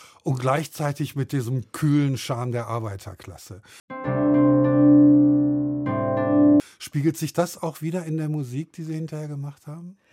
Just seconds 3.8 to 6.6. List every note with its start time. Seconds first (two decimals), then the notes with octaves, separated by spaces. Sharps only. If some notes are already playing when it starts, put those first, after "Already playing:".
3.90 C4
4.04 D2 C3 G3 D4
4.34 C4
4.64 D4
5.86 A2 G3 C4
6.17 D4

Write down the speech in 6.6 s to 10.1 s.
Spiegelt sich das auch wieder in der Musik, die Sie hinterher gemacht haben?